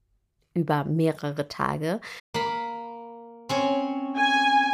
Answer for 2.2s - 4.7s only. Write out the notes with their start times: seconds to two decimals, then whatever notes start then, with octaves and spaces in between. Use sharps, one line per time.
2.34 A#3 B5
3.49 C4 C#4 C#5
4.18 G#5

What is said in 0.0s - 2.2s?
über mehrere Tage